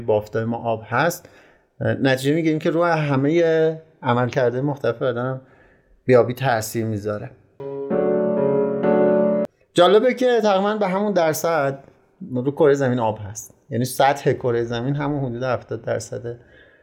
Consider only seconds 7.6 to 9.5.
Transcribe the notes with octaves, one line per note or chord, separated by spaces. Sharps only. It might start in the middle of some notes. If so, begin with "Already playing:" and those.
Already playing: C#3
F#3 A3 D4
C#3
F#3 A3 D4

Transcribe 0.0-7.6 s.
بافتای ما آب هست. نتیجه می‌گیریم که روی همه عمل کرده مختلف بدن بیابی تاثیر می‌ذاره.